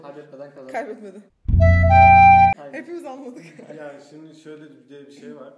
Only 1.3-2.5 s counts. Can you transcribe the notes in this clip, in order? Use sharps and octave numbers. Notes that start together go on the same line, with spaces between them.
F2 A#2
E5
G5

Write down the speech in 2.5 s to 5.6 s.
Aynen. Hepimiz anladık. yani şimdi şöyle bir şey var.